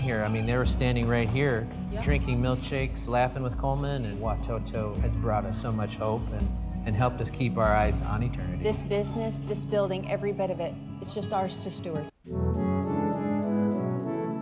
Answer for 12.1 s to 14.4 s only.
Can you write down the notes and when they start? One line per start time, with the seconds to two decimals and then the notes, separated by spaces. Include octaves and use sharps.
12.26 E2 B2 F#3 A3
12.56 F#2 C#3 F#3 C#4 G#4
12.84 C#3 E3 G#3 D4 A4
13.14 G#2 G#3 D4 G#4
13.43 G#2 G#3 B3 E4
13.72 B2 F#3 C#4
14.01 C#3 E3 A3 E4 A4